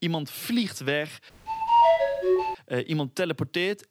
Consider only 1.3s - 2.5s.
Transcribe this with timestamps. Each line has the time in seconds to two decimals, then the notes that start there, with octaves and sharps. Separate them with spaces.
1.47 A5
1.67 A#5
1.83 E5
1.99 C#5
2.22 F#4
2.38 A5